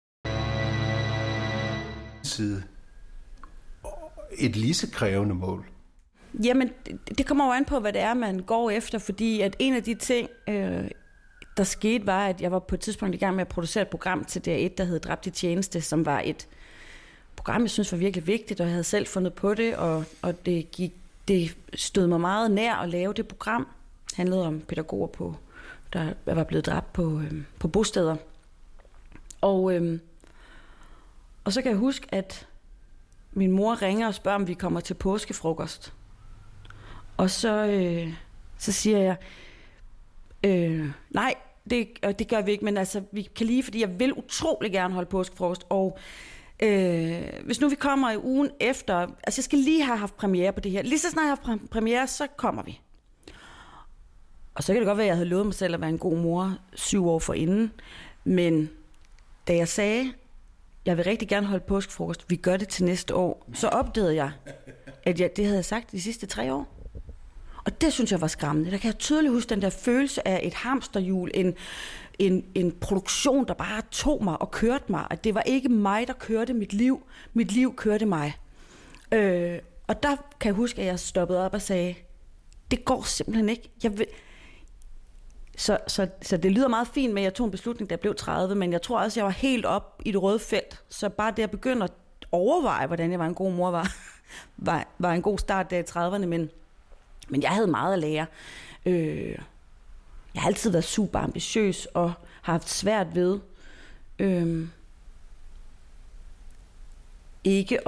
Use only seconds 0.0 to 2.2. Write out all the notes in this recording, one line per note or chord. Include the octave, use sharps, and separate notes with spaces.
C#2 A2 B6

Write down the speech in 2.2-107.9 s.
side et lige så krævende mål. Jamen, det kommer jo an på, hvad det er, man går efter, fordi at en af de ting, øh, der skete, var, at jeg var på et tidspunkt i gang med at producere et program til DR1, der hed Dræbt i tjeneste, som var et program, jeg synes var virkelig vigtigt, og jeg havde selv fundet på det, og, og det, gik, det stod mig meget nær at lave det program. Det handlede om pædagoger, på, der var blevet dræbt på, øh, på bosteder. Og, øh, og så kan jeg huske, at min mor ringer og spørger, om vi kommer til påskefrokost. Og så, øh, så siger jeg, øh, nej, det, det gør vi ikke, men altså, vi kan lige, fordi jeg vil utrolig gerne holde påskefrokost, og Øh, hvis nu vi kommer i ugen efter, altså jeg skal lige have haft premiere på det her. Lige så snart jeg har haft premiere, så kommer vi. Og så kan det godt være, at jeg havde lovet mig selv at være en god mor syv år forinden. Men da jeg sagde, jeg vil rigtig gerne holde påskefrokost, vi gør det til næste år, så opdagede jeg, at jeg, det havde jeg sagt de sidste tre år. Og det synes jeg var skræmmende. Der kan jeg tydeligt huske den der følelse af et hamsterhjul, en, en, en produktion, der bare tog mig og kørte mig. At det var ikke mig, der kørte mit liv. Mit liv kørte mig. Øh, og der kan jeg huske, at jeg stoppede op og sagde, det går simpelthen ikke. Jeg vil så, så, så det lyder meget fint med, at jeg tog en beslutning, da jeg blev 30, men jeg tror også, at jeg var helt op i det røde felt. Så bare det at begynde at overveje, hvordan jeg var en god mor, var, var, var en god start der i 30'erne, men, men jeg havde meget at lære. Øh, jeg har altid været super ambitiøs og har haft svært ved øh, ikke